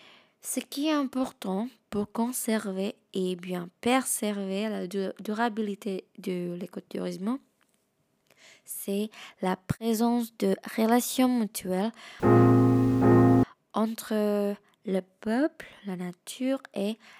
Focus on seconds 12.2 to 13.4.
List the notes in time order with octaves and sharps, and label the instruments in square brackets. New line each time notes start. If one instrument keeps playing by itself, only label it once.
[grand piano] A#2 F3 G#3 C4 F4
A#2 F3 G#3 C4 F4